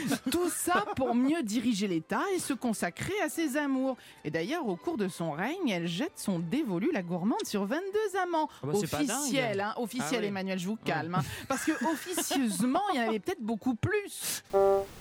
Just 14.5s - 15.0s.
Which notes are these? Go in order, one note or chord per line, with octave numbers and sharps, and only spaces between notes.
G3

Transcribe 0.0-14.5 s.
Tout ça pour mieux diriger l'État et se consacrer à ses amours. Et d'ailleurs, au cours de son règne, elle jette son dévolu, la gourmande, sur 22 amants. Ah bah, officiel, hein, officiel, ah Emmanuel, je vous calme. Hein. parce que officiel malicieusement, il y en avait peut-être beaucoup plus.